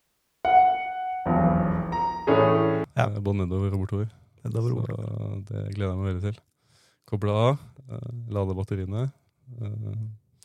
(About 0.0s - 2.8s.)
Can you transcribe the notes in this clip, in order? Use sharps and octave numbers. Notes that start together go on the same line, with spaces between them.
F#5
E1 B1 F2
A#5
A2 E3 A3 C#4 D4 G#4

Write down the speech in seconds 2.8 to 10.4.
Ja. Eh, Både nedover og bortover. Så det gleder jeg meg veldig til. Koble av, eh, lade batteriene. Eh,